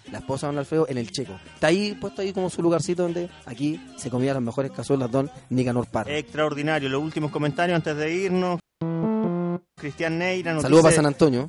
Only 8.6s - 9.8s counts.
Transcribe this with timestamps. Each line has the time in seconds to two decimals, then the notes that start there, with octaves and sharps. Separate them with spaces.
8.81 E3
9.03 A3
9.23 F3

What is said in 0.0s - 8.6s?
la esposa de Don Alfredo, en el Checo. Está ahí, puesto ahí como su lugarcito donde aquí se comían las mejores cazuelas Don Nicanor Parra. Extraordinario. Los últimos comentarios antes de irnos.